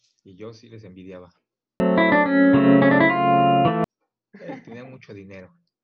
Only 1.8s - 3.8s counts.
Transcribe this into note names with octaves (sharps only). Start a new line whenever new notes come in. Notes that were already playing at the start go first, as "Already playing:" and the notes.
Already playing: F#3 A3 C4
E4
D4
C#4
C#3 F#3 A3 C4
C#4
D4
E4
F4
E3 A3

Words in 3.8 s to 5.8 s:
Eh, tenían mucho dinero.